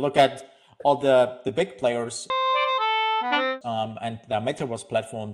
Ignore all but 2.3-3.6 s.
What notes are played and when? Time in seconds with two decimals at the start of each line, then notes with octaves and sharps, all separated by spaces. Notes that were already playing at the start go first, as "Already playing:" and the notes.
Already playing: C5
2.54 D5
2.65 C5
2.79 A4
3.22 B3
3.32 D4
3.37 C4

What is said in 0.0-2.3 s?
look at all the, the big players